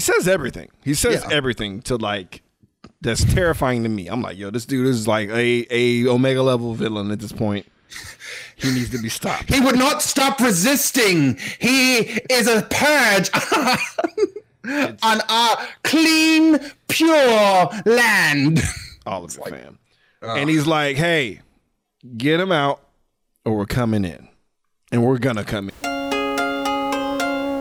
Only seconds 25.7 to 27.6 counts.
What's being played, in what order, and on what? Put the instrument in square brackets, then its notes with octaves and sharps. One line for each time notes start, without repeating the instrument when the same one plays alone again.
[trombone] C#4 [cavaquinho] F5
[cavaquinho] G#4
F5
G#4
C5
F5